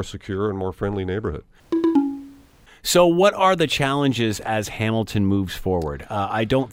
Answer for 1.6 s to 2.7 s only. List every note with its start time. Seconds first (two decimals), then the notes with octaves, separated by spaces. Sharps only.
1.72 E4
1.84 E4
1.95 C#4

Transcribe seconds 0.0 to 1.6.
secure and more friendly neighborhood.